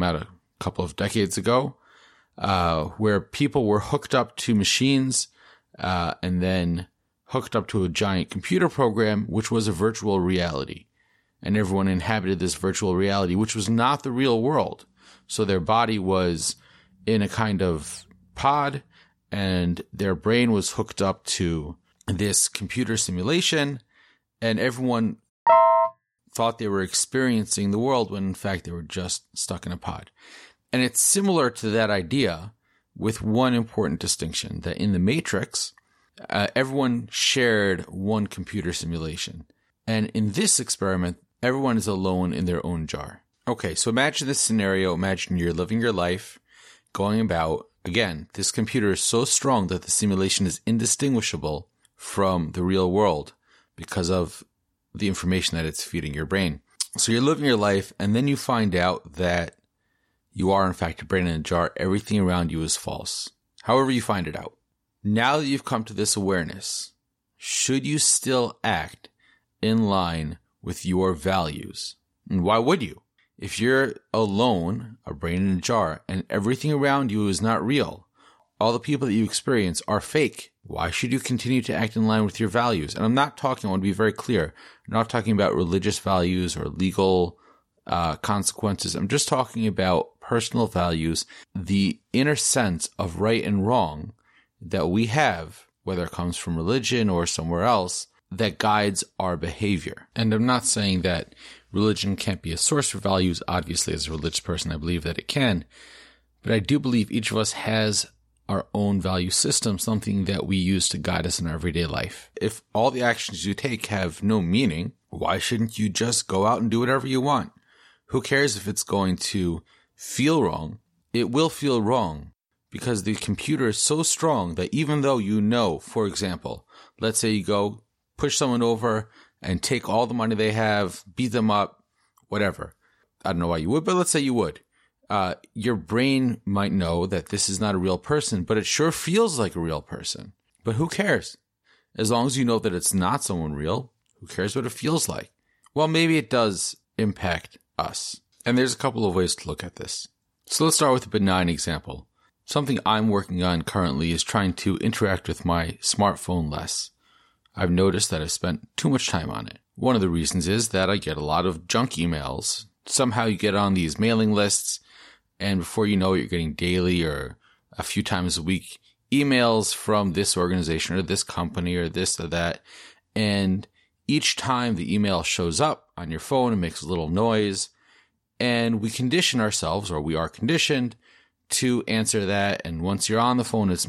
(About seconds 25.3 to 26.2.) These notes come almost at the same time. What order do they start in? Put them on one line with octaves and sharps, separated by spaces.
A#5 E5 C6